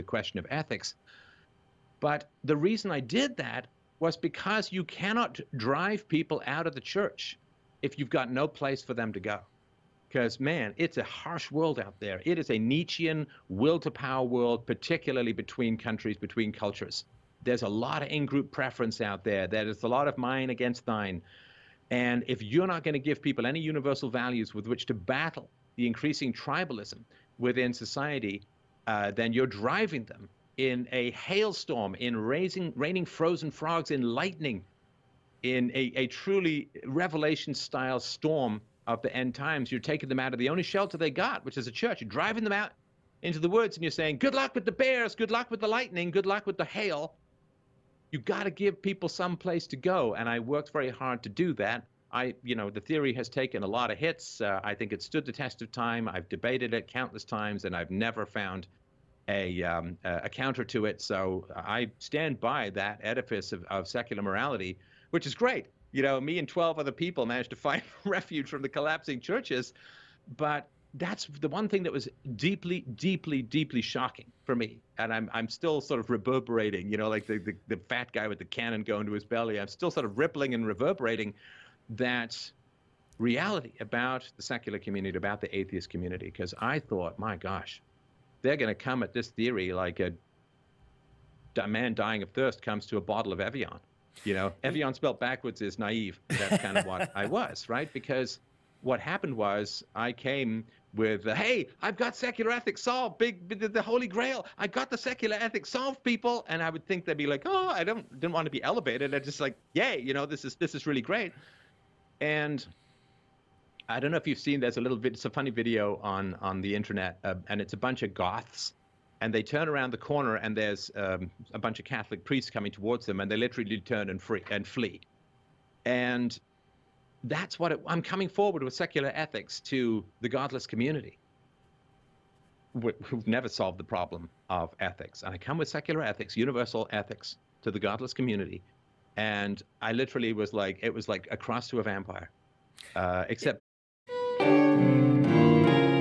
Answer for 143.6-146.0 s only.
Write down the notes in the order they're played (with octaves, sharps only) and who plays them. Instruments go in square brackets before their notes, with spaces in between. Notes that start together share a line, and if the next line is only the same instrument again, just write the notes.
[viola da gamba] B4
[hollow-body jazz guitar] D3 D4 G4 [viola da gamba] C#5
[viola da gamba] C3 F#3
[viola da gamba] G2 E4 F4 [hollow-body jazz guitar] A#2 D#3
[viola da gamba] C#3 A#4 [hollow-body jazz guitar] F3 G#4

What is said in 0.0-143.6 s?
question of ethics. But the reason I did that was because you cannot drive people out of the church if you've got no place for them to go. Because, man, it's a harsh world out there. It is a Nietzschean will to power world, particularly between countries, between cultures. There's a lot of in group preference out there. There's a lot of mine against thine. And if you're not going to give people any universal values with which to battle the increasing tribalism within society, uh, then you're driving them in a hailstorm, in raising, raining frozen frogs, in lightning, in a, a truly revelation style storm of the end times. You're taking them out of the only shelter they got, which is a church. You're driving them out into the woods and you're saying, Good luck with the bears, good luck with the lightning, good luck with the hail. You've got to give people some place to go. And I worked very hard to do that. I, you know, the theory has taken a lot of hits. Uh, I think it stood the test of time. I've debated it countless times, and I've never found a, um, a counter to it. So I stand by that edifice of, of secular morality, which is great. You know, me and 12 other people managed to find refuge from the collapsing churches. But that's the one thing that was deeply, deeply, deeply shocking for me. And I'm, I'm still sort of reverberating, you know, like the, the, the fat guy with the cannon going to his belly. I'm still sort of rippling and reverberating that reality about the secular community, about the atheist community. Because I thought, my gosh, they're going to come at this theory like a, a man dying of thirst comes to a bottle of Evian. You know, Evian spelled backwards is naive. That's kind of what I was, right? Because what happened was I came with, uh, hey, I've got secular ethics solved, big, the, the holy grail. I got the secular ethics solved, people. And I would think they'd be like, oh, I don't didn't want to be elevated. I just like, yay, you know, this is this is really great. And I don't know if you've seen. There's a little bit. It's a funny video on on the internet, uh, and it's a bunch of goths, and they turn around the corner, and there's um, a bunch of Catholic priests coming towards them, and they literally turn and free and flee. And that's what it, I'm coming forward with secular ethics to the godless community, who've never solved the problem of ethics. And I come with secular ethics, universal ethics, to the godless community and I literally was like, it was like a cross to a vampire. Uh, except